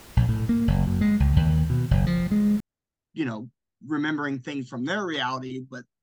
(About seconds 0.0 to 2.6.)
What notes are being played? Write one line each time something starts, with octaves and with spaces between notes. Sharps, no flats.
A#1
A2
A#3
F#1
F#2
G#3
C#2
D#2
B2
F#1
F3
G#3